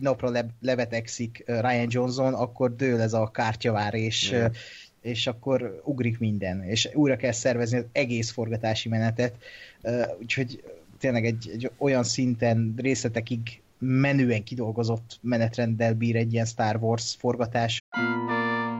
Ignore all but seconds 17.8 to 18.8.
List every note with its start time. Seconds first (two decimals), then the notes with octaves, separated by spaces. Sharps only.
17.94 A#2 B3 F5 B5
18.29 A#3 D5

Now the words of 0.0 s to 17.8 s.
napra le, levetekszik Ryan Johnson, akkor dől ez a kártyavár, és, és akkor ugrik minden, és újra kell szervezni az egész forgatási menetet, úgyhogy tényleg egy, egy olyan szinten részletekig menően kidolgozott menetrenddel bír egy ilyen Star Wars forgatás,